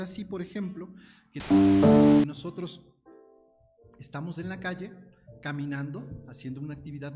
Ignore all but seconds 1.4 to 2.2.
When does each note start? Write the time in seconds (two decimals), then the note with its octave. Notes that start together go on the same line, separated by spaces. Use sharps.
1.50 G2
1.83 D3 A3 D4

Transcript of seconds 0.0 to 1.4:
así, por ejemplo, que